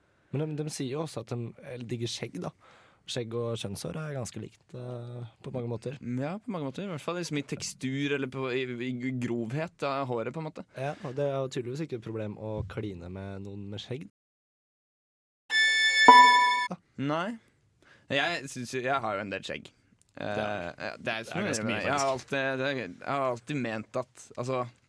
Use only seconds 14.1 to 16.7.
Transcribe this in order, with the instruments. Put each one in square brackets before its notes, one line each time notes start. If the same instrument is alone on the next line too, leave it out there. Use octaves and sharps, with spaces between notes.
[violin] A6 C#7
[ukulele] B5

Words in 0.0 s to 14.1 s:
Men de, de sier jo også at de digger skjegg, da. Skjegg og kjønnshår er ganske likt uh, på mange måter. Ja, på mange måter. I hvert fall liksom i tekstur eller på, i, i grovhet av håret, på en måte. Ja, og Det er jo tydeligvis ikke et problem å kline med noen med skjegg,